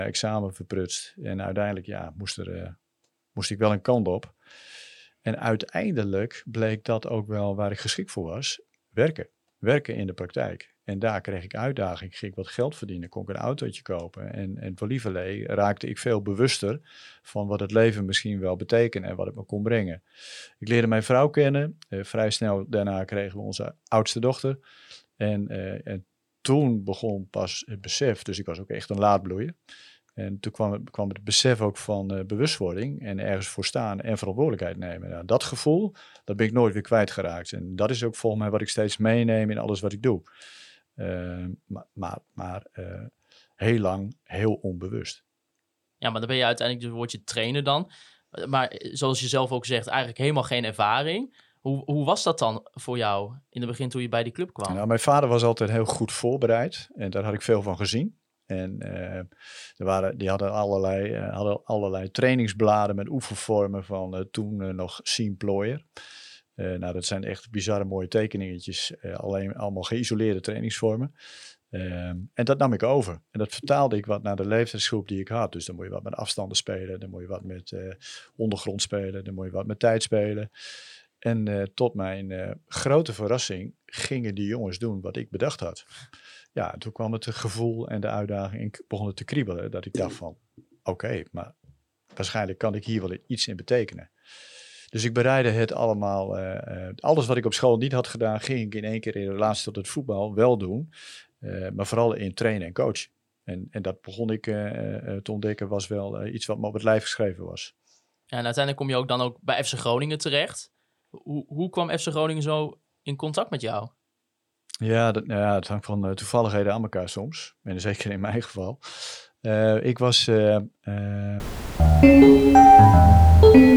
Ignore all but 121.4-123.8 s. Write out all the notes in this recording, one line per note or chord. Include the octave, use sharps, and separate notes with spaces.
D#2
C#4
G#4
G5
G#2
E2
A4
C4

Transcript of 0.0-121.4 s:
examen verprutst. En uiteindelijk ja, moest, er, eh, moest ik wel een kant op. En uiteindelijk bleek dat ook wel waar ik geschikt voor was. Werken. Werken in de praktijk. En daar kreeg ik uitdaging. Ging ik wat geld verdienen. Kon ik een autootje kopen. En, en voor lieverlee raakte ik veel bewuster van wat het leven misschien wel betekende en wat het me kon brengen. Ik leerde mijn vrouw kennen. Eh, vrij snel daarna kregen we onze oudste dochter. En, eh, en toen begon pas het besef. Dus ik was ook echt een laadbloeier. En toen kwam het, kwam het besef ook van eh, bewustwording en ergens voor staan en verantwoordelijkheid nemen. Nou, dat gevoel, dat ben ik nooit weer kwijtgeraakt. En dat is ook volgens mij wat ik steeds meeneem in alles wat ik doe. Uh, maar maar, maar uh, heel lang heel onbewust. Ja, maar dan ben je uiteindelijk, dus word je trainer dan. Maar zoals je zelf ook zegt, eigenlijk helemaal geen ervaring. Hoe, hoe was dat dan voor jou in het begin toen je bij die club kwam? Nou, mijn vader was altijd heel goed voorbereid en daar had ik veel van gezien. En uh, er waren, die hadden allerlei, uh, hadden allerlei trainingsbladen met oefenvormen van uh, toen nog Sien Plooier. Uh, nou, dat zijn echt bizarre mooie tekeningetjes. Uh, alleen allemaal geïsoleerde trainingsvormen. Uh, en dat nam ik over. En dat vertaalde ik wat naar de leeftijdsgroep die ik had. Dus dan moet je wat met afstanden spelen. Dan moet je wat met uh, ondergrond spelen. Dan moet je wat met tijd spelen. En eh, tot mijn eh, grote verrassing gingen die jongens doen wat ik bedacht had. Ja, toen kwam het gevoel en de uitdaging en begon het te kriebelen. Dat ik dacht van, oké, maar waarschijnlijk kan ik hier wel iets in betekenen. Dus ik bereidde het allemaal, eh, eh, alles wat ik op school niet had gedaan, ging ik in één keer in relatie tot het voetbal wel doen. Eh, maar vooral in trainen en coachen. En, en dat begon ik te ontdekken, was wel iets wat me op het lijf geschreven was. Ja, en uiteindelijk kom je ook dan ook bij FC Groningen terecht. Hoe, hoe kwam FC Groningen zo in contact met jou? Ja, dat, nou ja het hangt van toevalligheden aan elkaar soms. En zeker in mijn geval. Ik was